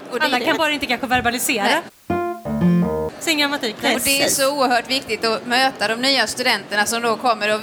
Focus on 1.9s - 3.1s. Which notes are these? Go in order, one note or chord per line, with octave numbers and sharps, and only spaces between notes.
F4
D2
F3
D#2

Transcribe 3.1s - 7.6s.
sin grammatik. Och det är så oerhört viktigt att möta de nya studenterna som då kommer och